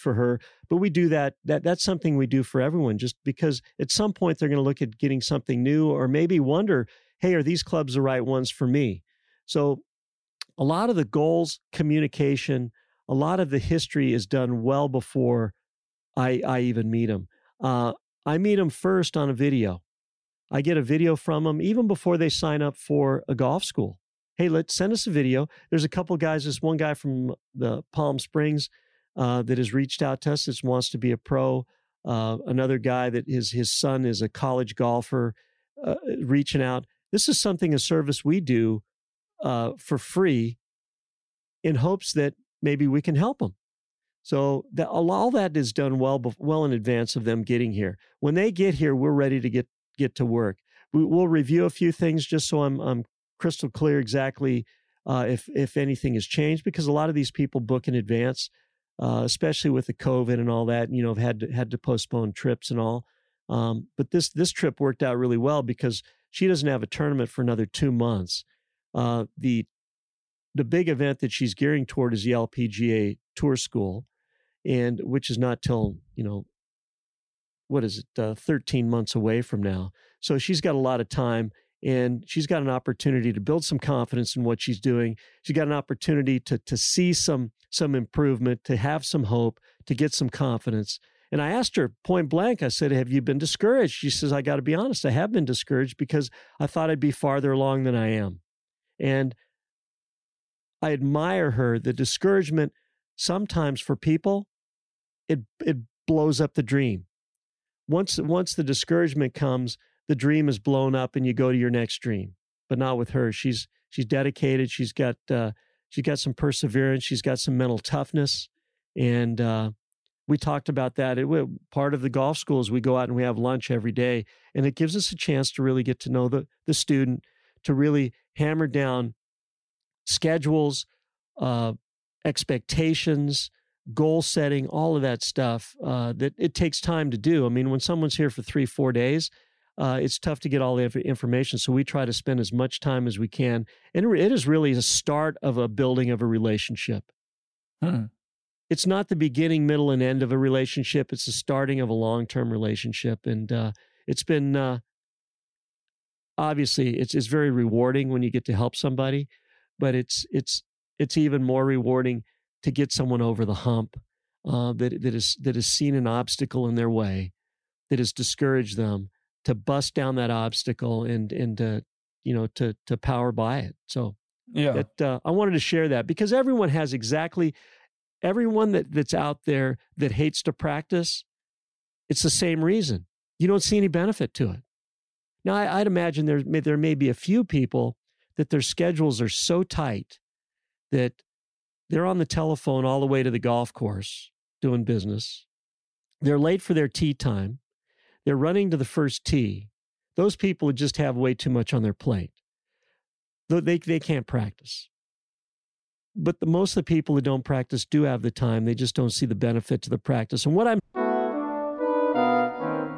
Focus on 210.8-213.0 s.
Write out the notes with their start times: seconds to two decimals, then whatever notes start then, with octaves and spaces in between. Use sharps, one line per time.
210.96 A3 B3 E4 F#4
211.33 D4
211.79 D4 D#4 B4
212.14 B2 B3 A#4 F5
212.59 D#3 A#3 C4 C#4 B4